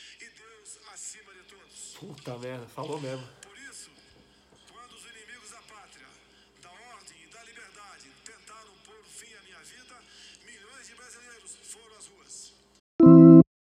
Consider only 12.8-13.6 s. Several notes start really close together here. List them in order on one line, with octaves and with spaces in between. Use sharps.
E4 C4 E3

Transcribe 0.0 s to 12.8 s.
e Deus acima de todos. puta merda. Falou mesmo. Por isso, quando os inimigos da pátria, da ordem e da liberdade tentaram pôr fim à minha vida, milhões de brasileiros foram às ruas.